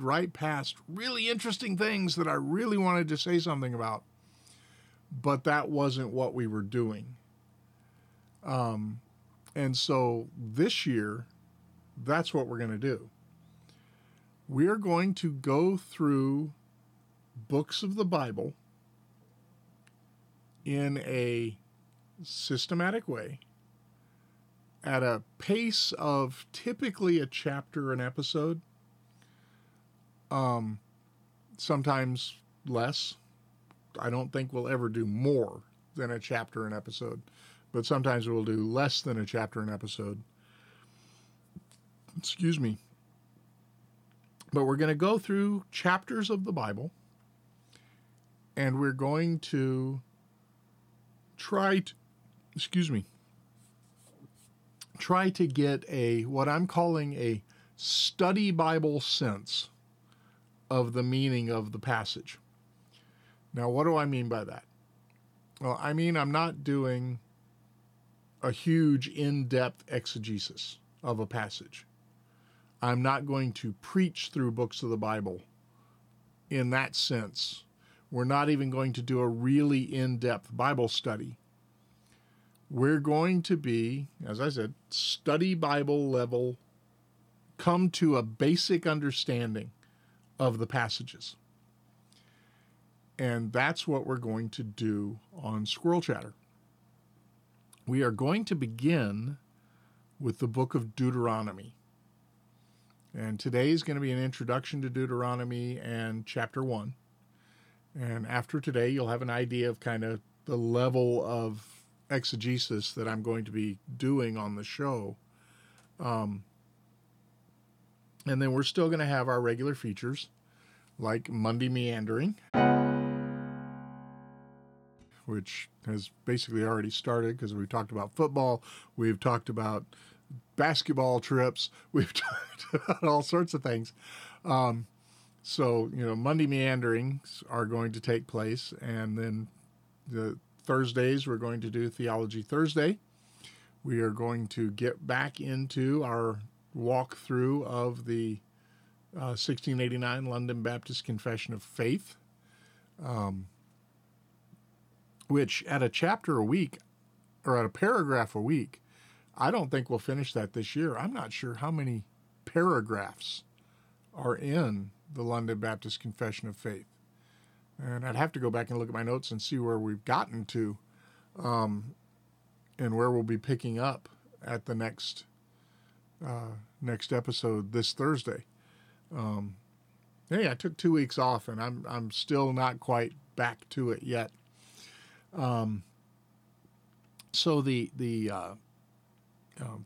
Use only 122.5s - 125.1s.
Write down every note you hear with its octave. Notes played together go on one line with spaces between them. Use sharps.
C#2 B3 D#5 F#5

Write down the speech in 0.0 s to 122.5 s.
right past really interesting things that I really wanted to say something about. But that wasn't what we were doing. Um, and so this year, that's what we're going to do. We are going to go through books of the Bible in a systematic way at a pace of typically a chapter an episode. Um, sometimes less. I don't think we'll ever do more than a chapter an episode, but sometimes we'll do less than a chapter an episode. Excuse me. But we're going to go through chapters of the Bible and we're going to try to, excuse me, try to get a what I'm calling a study Bible sense of the meaning of the passage. Now, what do I mean by that? Well, I mean, I'm not doing a huge in depth exegesis of a passage. I'm not going to preach through books of the Bible in that sense. We're not even going to do a really in depth Bible study we're going to be, as I said, study Bible level, come to a basic understanding of the passages. And that's what we're going to do on Squirrel Chatter. We are going to begin with the book of Deuteronomy. And today is going to be an introduction to Deuteronomy and chapter 1. And after today, you'll have an idea of kind of the level of exegesis that I'm going to be doing on the show. Um, and then we're still going to have our regular features like Monday Meandering,